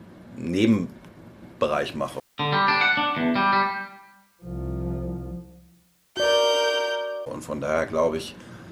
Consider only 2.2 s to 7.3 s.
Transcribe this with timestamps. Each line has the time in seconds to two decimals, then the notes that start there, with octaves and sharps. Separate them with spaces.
2.39 D3
2.53 G3
2.68 D4
2.81 F#5
2.97 D4
3.17 E2
3.36 G3
3.53 G3
4.43 C2 F3
6.17 F#4 A#4 D5 G6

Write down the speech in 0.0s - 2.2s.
Nebenbereich mache.